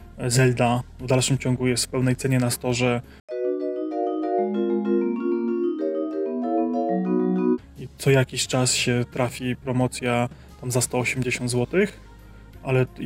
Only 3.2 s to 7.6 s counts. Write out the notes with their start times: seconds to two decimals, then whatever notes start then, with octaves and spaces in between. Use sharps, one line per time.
3.29 F#4 B4 D#5
3.45 D4
3.60 F#4 B4 D#5
3.76 D#4
3.91 F#4 A#4 D5 F5
4.07 D#4
4.22 F#4 A#4 D5 F5
4.38 G#3
4.54 C4 F4 A#4
4.70 G#3
4.85 C4 F4 A#4
5.01 A#3
5.16 C#4 F4
5.32 A#3
5.48 C#4 F4
5.64 D#4
5.79 G4 A#4 C#5 E5
5.95 D#4
6.11 G4 A#4 C#5 E5
6.26 B3
6.42 E4 A4 C#5 F5
6.57 B3
6.74 E4 A4 C#5 F5
6.89 F#3
7.05 B3 D#4 F#4
7.20 F#3
7.36 B3 D#4 F#4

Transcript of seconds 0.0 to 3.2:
Zelda w dalszym ciągu jest w pełnej cenie na storze